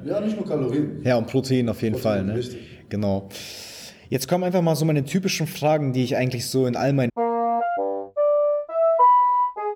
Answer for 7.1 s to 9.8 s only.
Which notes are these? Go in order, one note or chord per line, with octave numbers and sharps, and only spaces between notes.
A#3
F5
G2
D5
E5
B5
G#4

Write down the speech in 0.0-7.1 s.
Ja, nicht nur Kalorien. Ja, und Protein auf jeden Protein, Fall, ne? richtig. Genau. Jetzt kommen einfach mal so meine typischen Fragen, die ich eigentlich so in all meinen